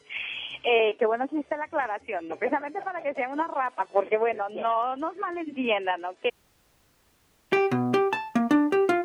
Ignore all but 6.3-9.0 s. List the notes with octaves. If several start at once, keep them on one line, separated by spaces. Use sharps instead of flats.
G4
B2
G4
A5
A#3
D4
G4
F4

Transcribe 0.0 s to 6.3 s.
Eh, qué bueno que hiciste la aclaración, ¿no? Precisamente para que sea una rata, porque bueno, no nos malentiendan, ¿ok?